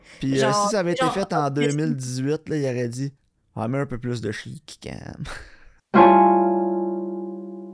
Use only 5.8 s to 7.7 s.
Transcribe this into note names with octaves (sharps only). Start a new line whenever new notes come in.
G3 E4 F4 C#5 G#5 A5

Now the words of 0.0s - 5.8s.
Puis euh, si ça avait été fait en 2018, là, il aurait dit. Ah, mais un peu plus de chic, quand même.